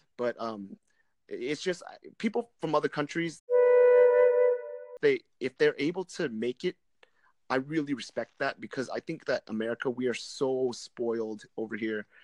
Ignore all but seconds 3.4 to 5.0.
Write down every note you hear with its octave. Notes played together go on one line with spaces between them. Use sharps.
A#4 B4 D5